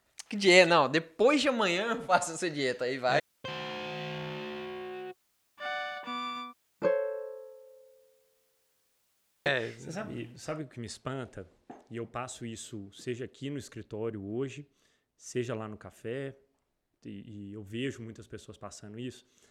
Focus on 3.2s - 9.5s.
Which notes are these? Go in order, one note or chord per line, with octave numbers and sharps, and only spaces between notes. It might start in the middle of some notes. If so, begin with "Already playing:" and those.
F#4 C5
D5 F#5
B3 D6
A4 C5 C#5